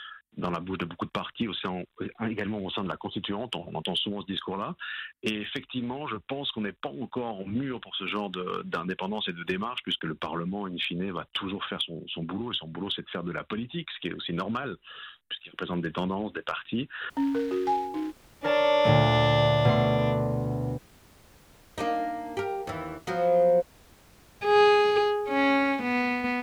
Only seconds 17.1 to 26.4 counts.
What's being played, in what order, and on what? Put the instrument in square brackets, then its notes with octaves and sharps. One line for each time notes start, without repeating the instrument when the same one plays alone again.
[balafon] C#4
A#4
F#4
G#5
D#4
[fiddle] D4 [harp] A#4 C#5 A5
[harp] D2 A#2 A3
B2 A3 C6
[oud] A#3 D4 D#4
G4 A#4
D#2 E3
F3 F#3 B3
[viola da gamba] G#4
C#4
B3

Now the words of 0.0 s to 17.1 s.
Dans la bouche de beaucoup de partis, aussi également au sein de la constituante, on entend souvent ce discours-là. Et effectivement, je pense qu'on n'est pas encore mûr pour ce genre d'indépendance et de démarche, puisque le Parlement, in fine, va toujours faire son, son boulot. Et son boulot, c'est de faire de la politique, ce qui est aussi normal, puisqu'il représente des tendances, des partis.